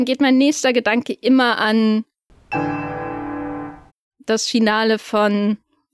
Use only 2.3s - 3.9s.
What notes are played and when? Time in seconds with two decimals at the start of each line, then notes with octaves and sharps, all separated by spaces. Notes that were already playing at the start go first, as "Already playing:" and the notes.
2.52 A1 D3 E3 G5 G#5 E7